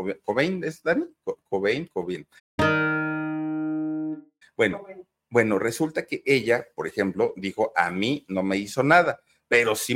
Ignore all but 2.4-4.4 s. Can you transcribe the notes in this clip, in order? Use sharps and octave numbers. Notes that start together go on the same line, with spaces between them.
D#3 D#4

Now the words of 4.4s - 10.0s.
Bueno, bueno, resulta que ella, por ejemplo, dijo, a mí no me hizo nada pero sí